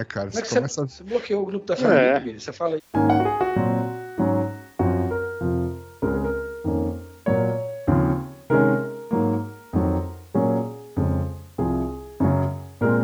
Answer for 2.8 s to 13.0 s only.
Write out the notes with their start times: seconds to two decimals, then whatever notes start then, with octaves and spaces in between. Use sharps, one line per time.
2.94 G#2 D#3 A#3 C#4 G#5
3.10 F#5
3.20 F#4
3.25 G#4
3.41 F#4
3.56 A#2 F#3 C4
4.18 G#2 F#3 C#4
4.79 F#2 F3 C4 F#4
5.11 A#4
5.41 F2 C3 F3
6.02 C#2 C#3 G#3 C4 A#4
6.14 G#4
6.24 A#4
6.64 F2 D#3 A#3 C#4
7.26 A#2 F#3 A#3 C#5
7.87 D#2 C#3 F3 C4
8.50 C3 D#3 G#3 C#4 A#4
9.11 G#2 F#3 A#3
9.73 F2 D#3 F#3
10.34 A#2 F#3 A#3 C#4 G#4
10.96 F2 C#3 G#3
11.58 C2 C3 F3 C4 G#4
12.20 F#2 C#3 F#3
12.81 A#2 G#3 C4 A#4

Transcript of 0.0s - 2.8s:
cara? É Você começa. você, bloqueou o grupo da família, É. Você fala